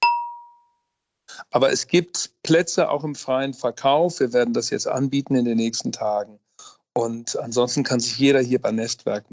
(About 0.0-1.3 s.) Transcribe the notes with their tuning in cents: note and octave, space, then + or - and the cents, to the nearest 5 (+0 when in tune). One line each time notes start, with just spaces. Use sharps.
A#5 +40